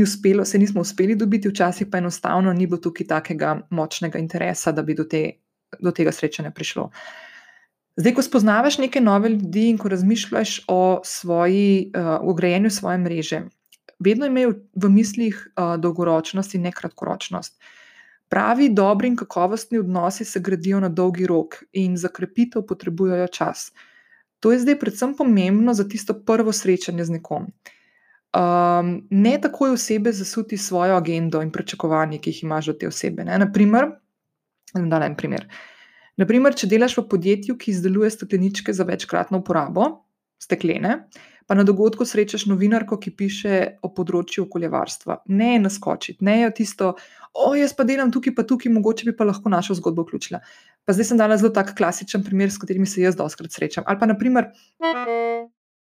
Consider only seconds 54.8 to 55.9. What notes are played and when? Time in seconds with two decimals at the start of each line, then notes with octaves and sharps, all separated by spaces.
54.82 E4
54.94 B3
55.05 A#3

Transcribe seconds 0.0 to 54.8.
uspelo, se nismo uspeli dobiti, včasih pa enostavno ni bilo tukaj takega močnega interesa, da bi do, te, do tega srečanja prišlo. Zdaj, ko spoznavaš neke nove ljudi in ko razmišljaš o svoji, uh, o grajenju svoje mreže, vedno imej v mislih uh, dolgoročnost in ne kratkoročnost. Pravi, dobri in kakovostni odnosi se gradijo na dolgi rok in za krepitev potrebujejo čas. To je zdaj predvsem pomembno za tisto prvo srečanje z nekom. Um, ne takoj osebe zasuti svojo agendo in pričakovanje, ki jih imaš od te osebe. Ne? Naprimer, da en primer. Naprimer, če delaš v podjetju, ki izdeluje stekleničke za večkratno uporabo, steklene, pa na dogodku srečaš novinarko, ki piše o področju okoljevarstva. Ne je naskočiti, ne je tisto, o, jaz pa delam tukaj, pa tukaj, mogoče bi pa lahko našo zgodbo vključila. Pa zdaj sem dala zelo tak klasičen primer, s katerimi se jaz doskrat srečam. Ali pa naprimer.